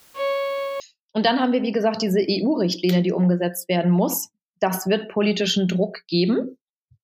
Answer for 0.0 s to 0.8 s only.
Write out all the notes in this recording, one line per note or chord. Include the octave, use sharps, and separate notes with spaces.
C#5